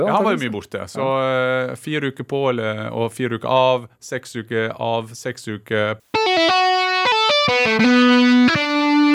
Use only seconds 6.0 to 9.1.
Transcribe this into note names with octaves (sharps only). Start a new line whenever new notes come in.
A4
F#4
E4
F#4
B4
A4
D5
B3
A3
A3
B3
E4
D4